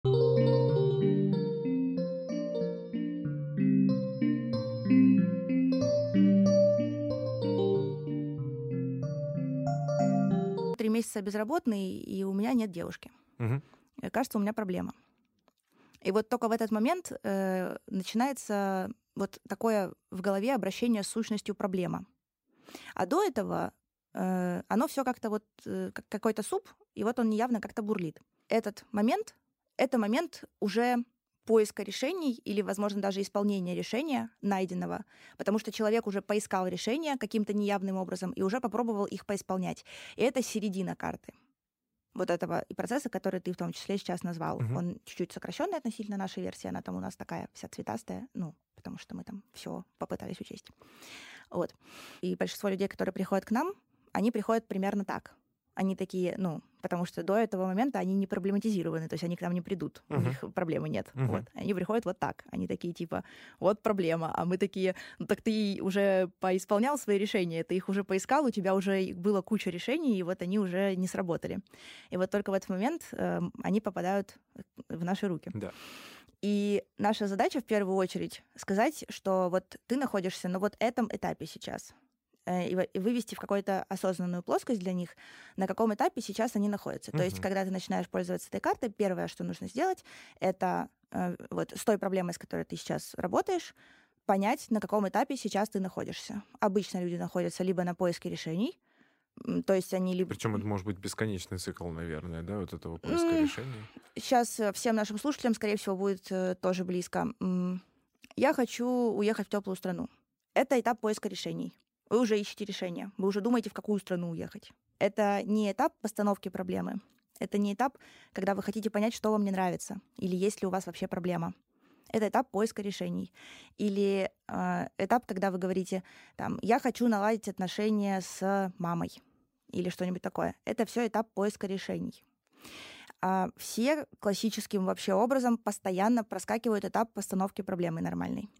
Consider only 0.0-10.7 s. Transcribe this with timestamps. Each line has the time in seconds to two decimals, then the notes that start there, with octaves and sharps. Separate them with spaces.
0.05 C3 G4
0.14 A#4
0.21 C5
0.36 A#3 D4 C5
0.46 A#4
0.53 C5
0.68 D3 A#4
0.76 G4
0.90 G4
1.01 G3 A#3 D4
1.32 F3 A#4
1.65 C4
1.97 F3 C5
2.29 A#3 D4 D5
2.55 A#4
2.61 F3 C5
2.93 A#3 D4
3.25 D3
3.57 G3 C4
3.89 C3 C5
4.21 A#3 D4
4.53 A#2 C5
4.85 G3
4.90 C4
5.18 F3
5.49 C4
5.72 C5
5.81 A#2 D5
6.14 G3 D4
6.46 A#2 D5
6.78 A#3 D4
7.10 A#2 C5
7.26 C5
7.42 G3 D4 A#4
7.58 G4
7.74 D3 A#4
8.07 A#3 D4
8.38 C3
8.71 F3 C4
9.03 D3 D5
9.35 F3 C4
9.67 D3 F5
9.88 D5
9.99 G3 C4 F5
10.31 F3 G4
10.57 A#4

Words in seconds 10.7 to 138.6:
три месяца безработный, и у меня нет девушки. Угу. Кажется, у меня проблема. И вот только в этот момент э, начинается вот такое в голове обращение с сущностью проблема. А до этого э, оно все как-то вот э, как какой-то суп, и вот он явно как-то бурлит. Этот момент, это момент уже поиска решений или, возможно, даже исполнения решения найденного, потому что человек уже поискал решение каким-то неявным образом и уже попробовал их поисполнять. И это середина карты вот этого и процесса, который ты в том числе сейчас назвал. Угу. Он чуть-чуть сокращенный относительно нашей версии, она там у нас такая вся цветастая, ну, потому что мы там все попытались учесть. Вот. И большинство людей, которые приходят к нам, они приходят примерно так они такие, ну, потому что до этого момента они не проблематизированы, то есть они к нам не придут, uh-huh. у них проблемы нет. Uh-huh. Вот. Они приходят вот так, они такие типа, вот проблема, а мы такие, ну так ты уже поисполнял свои решения, ты их уже поискал, у тебя уже была куча решений, и вот они уже не сработали. И вот только в этот момент э, они попадают в наши руки. Да. И наша задача в первую очередь сказать, что вот ты находишься на вот этом этапе сейчас. Э, и вывести в какую-то осознанную плоскость для них, на каком этапе сейчас они находятся. Uh-huh. То есть, когда ты начинаешь пользоваться этой картой, первое, что нужно сделать, это э, вот с той проблемой, с которой ты сейчас работаешь, понять, на каком этапе сейчас ты находишься. Обычно люди находятся либо на поиске решений, то есть они либо... Причем это может быть бесконечный цикл, наверное, да, вот этого поиска решений. Сейчас э, всем нашим слушателям, скорее всего, будет тоже близко. Я хочу уехать в теплую страну. Это этап поиска решений. Вы уже ищете решение, вы уже думаете, в какую страну уехать. Это не этап постановки проблемы, это не этап, когда вы хотите понять, что вам не нравится, или есть ли у вас вообще проблема. Это этап поиска решений. Или э, этап, когда вы говорите, там, я хочу наладить отношения с мамой, или что-нибудь такое. Это все этап поиска решений. А все классическим вообще образом постоянно проскакивают этап постановки проблемы нормальной.